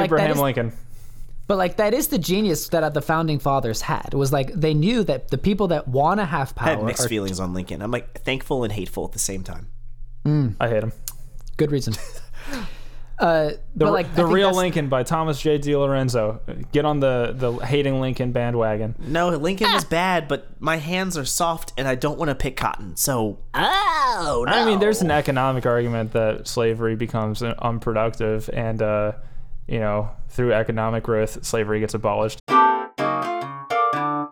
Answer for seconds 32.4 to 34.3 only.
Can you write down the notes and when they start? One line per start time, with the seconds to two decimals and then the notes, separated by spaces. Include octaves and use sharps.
32.48 A#3 C4 E4 G4 A4 B4
32.98 C#3 F#3 A#3 D#4 G#4
33.22 A3 F4
33.41 C#3
33.70 A4 A#4 D5 F5
33.93 D3 E4